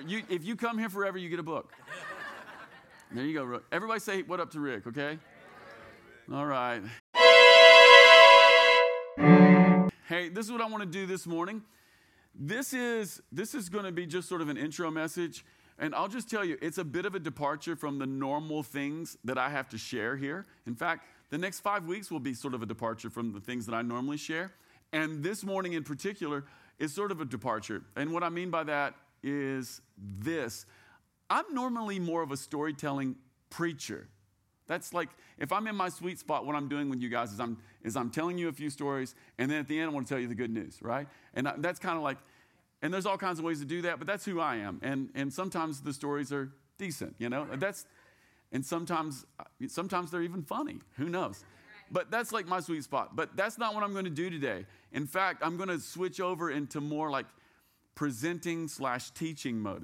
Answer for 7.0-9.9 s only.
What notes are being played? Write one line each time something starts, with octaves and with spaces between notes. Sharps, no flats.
B4 C#5 E5 B5 C6
D3 F3 F#3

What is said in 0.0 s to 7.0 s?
You, if you come here forever, you get a book. There you go, Rick. Everybody say what up to Rick, okay? All right.